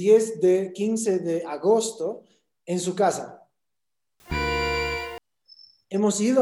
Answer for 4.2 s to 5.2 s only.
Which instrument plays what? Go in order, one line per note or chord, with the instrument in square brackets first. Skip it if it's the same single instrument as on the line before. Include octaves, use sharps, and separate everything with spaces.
[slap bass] D2 [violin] F4 A#4 [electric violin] B4 D7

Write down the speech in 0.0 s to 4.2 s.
10 de 15 de agosto en su casa.